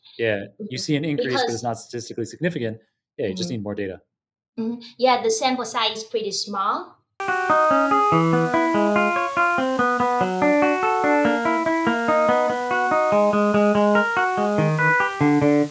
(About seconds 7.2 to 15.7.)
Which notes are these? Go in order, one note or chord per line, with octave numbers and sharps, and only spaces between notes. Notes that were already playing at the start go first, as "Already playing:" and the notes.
Already playing: G4
F#4
D#4
C#4
G#4
E3
B3
E4
G#3
F4
C#5
F4
C4
B3
B3
F#3
D4
F#4
A4
D4
A#3
E4
E4
A#3
D#4
B3
B3
F#4
D#4
G#3
G#3
G#3
G#3
A#4
F#4
G#3
D#3
B4
G4
D3
D3